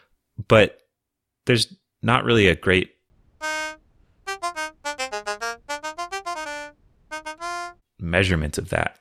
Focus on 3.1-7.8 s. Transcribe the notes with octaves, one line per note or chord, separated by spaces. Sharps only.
D#4
G4
F4
D#4
D4
C4
G#3
G#3
A#3
D4
D#4
F4
G4
F4
D#4
D4
D#4
D#4
F4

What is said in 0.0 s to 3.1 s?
But there's not really a great